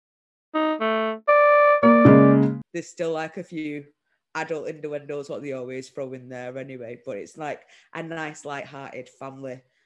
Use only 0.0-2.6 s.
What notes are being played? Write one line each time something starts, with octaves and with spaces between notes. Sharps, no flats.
D#4
A3
D5
A#3 D5
C#3 G#3 A#3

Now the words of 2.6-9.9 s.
there's still like a few adult innuendos what they always throw in there anyway. But it's like a nice light-hearted family